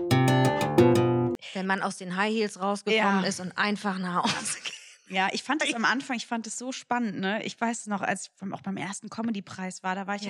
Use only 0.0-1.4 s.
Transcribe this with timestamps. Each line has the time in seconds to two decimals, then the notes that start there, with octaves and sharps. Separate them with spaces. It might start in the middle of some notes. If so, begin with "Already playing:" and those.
Already playing: F3
0.11 C3
0.28 D4
0.45 D2
0.61 D2
0.78 B2 F3
0.95 B2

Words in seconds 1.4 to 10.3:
Wenn man aus den High Heels rausgekommen Ja. ist und einfach nach Hause geht. Ja, ich fand das am Anfang, ich fand es so spannend, ne? Ich weiß noch, als ich auch beim ersten Comedy-Preis war, da war ich Ja.